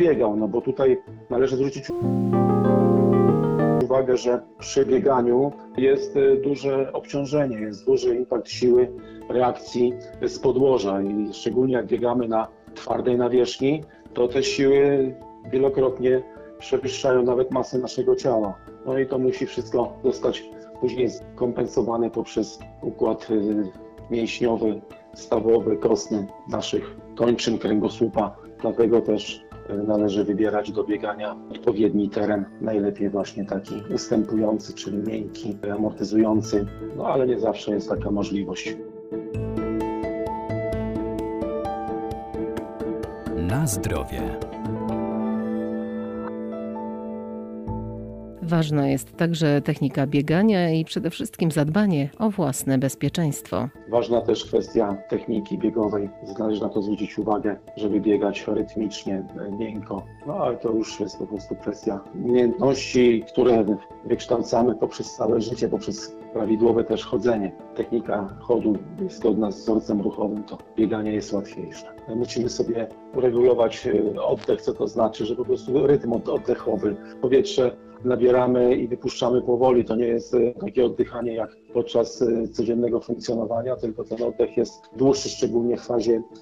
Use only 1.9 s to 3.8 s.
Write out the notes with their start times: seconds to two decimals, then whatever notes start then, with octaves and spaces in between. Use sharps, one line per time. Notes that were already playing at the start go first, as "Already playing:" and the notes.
Already playing: F4
2.01 A#2 G3 C4
2.33 A#2 G3 C4 G4
2.49 G#4
2.64 A#2 G3 C4 C5
2.80 F4
2.97 A#2 G3 C4
3.13 G4
3.28 D#3 A#3 G#4
3.44 A#4
3.59 D#3 A#3 D5